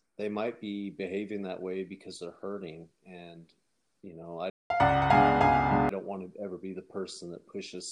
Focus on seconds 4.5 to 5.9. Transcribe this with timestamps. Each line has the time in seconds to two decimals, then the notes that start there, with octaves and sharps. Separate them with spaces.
4.70 F5
4.80 C#2 D5 F#5
5.02 F#5
5.10 B2 G#3 D4 F5 G#5
5.41 C#2 F5 G#5
5.71 B2 G#3 D4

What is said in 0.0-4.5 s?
they might be behaving that way because they're hurting and you know i